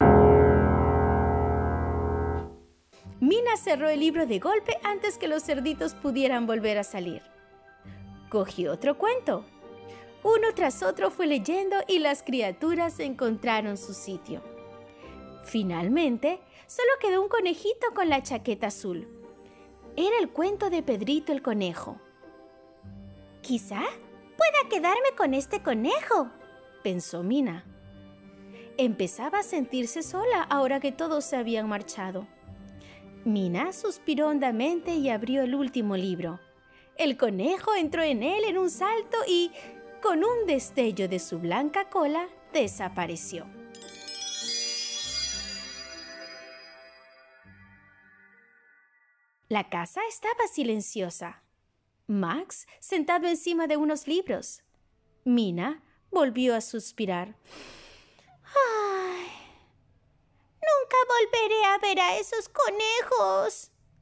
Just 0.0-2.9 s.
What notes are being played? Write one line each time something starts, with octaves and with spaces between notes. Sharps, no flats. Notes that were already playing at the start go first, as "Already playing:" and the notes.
E1 C#2